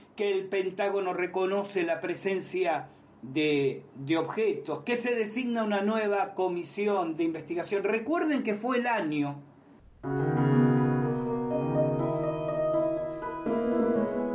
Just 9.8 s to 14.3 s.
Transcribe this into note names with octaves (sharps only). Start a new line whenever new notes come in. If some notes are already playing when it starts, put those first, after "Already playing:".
C#3 F#4
D#3
B3
C#3
B2 B4
B4
A#3
A#3
C#3 D#5
D#3
C#3 D#5
D#3 E4
D#5
D#5
E4
E4
B4
A#3 E4
B3
E4
A#3
G#3 C#5
B3
G#4